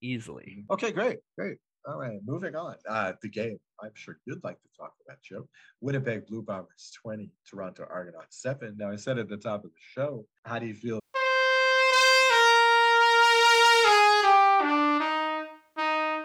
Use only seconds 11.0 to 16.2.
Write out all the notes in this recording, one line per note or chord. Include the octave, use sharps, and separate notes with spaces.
C5
C5
A#4
G#4
G4
D4
D#4
D#4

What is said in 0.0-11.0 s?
easily. Okay, great. Great. All right, moving on. Uh, the game, I'm sure you'd like to talk about, Joe. Winnipeg Blue Bombers 20, Toronto Argonauts 7. Now, I said at the top of the show, how do you feel